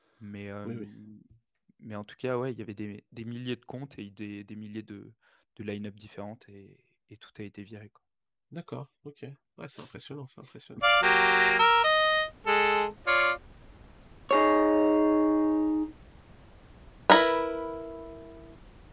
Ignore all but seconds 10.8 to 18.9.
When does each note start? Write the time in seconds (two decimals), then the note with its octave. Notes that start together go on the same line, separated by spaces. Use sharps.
10.83 D5 F5
11.03 F#3 A#3 G4
11.59 A#4 E6
11.84 D#5
12.47 G#3 A4
13.07 F4 C#5 D5
14.31 D#4 G#4 C#5
17.10 E4 A#4 B4